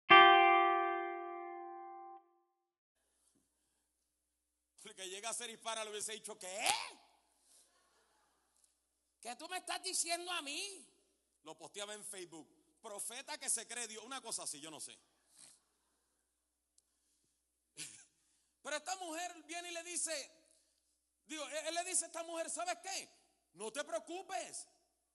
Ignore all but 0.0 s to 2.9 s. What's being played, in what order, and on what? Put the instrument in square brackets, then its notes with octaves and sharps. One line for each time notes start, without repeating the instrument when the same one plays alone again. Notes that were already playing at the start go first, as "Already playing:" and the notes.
[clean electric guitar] F4 G4